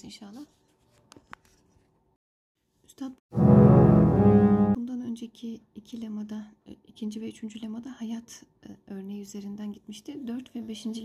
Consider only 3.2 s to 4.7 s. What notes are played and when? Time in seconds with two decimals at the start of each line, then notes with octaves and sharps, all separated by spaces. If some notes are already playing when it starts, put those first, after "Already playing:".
3.35 C#2 F#2 B2 E3 G#3
4.14 G#2 G3 G#3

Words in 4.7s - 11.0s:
bundan önceki iki lemada, ikinci ve üçüncü lemada hayat örneği üzerinden gitmişti. Dört ve beşinci